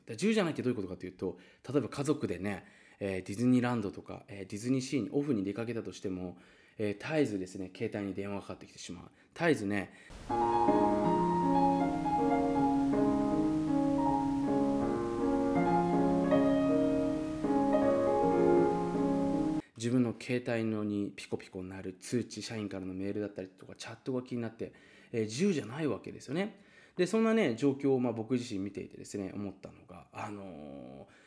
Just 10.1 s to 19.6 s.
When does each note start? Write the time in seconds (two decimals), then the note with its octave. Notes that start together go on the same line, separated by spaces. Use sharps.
10.29 A#2 G#5
10.41 A#5
10.52 G#5
10.63 G#3 D#4 A#5
10.75 G#5
11.04 F3 A#5
11.30 A#5
11.42 C#4
11.55 G#5
11.80 D#3 F5
12.05 G#5
12.18 A#3 C#4
12.30 F5
12.55 C#3 G#5
12.93 G#3 D#4
13.31 D#3
13.67 C#4
13.98 A#5
14.05 C#3 G#5
14.43 G#3 C#4
14.80 A#2
15.18 A#3 C#4
15.55 F3 F5
15.65 G#5
15.75 F5
15.93 G#3 C#4
16.24 C#5
16.31 C#3 D#5
16.68 A#3 D#4
17.06 D#3
17.44 G#3 C#4
17.73 D#5
17.81 A#2 C#5
18.07 G#4
18.19 F3 A#3 C#4
18.31 F4
18.39 G#4
18.47 F4
18.57 F3 G#4
18.94 G#3 C#4
19.32 D#3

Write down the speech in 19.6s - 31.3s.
自分の携帯のにピコピコになる通知社員からのメールだったりとかチャットが気になって、えー、自由じゃないわけですよね。でそんなね状況をまあ僕自身見ていてですね思ったのがあのー、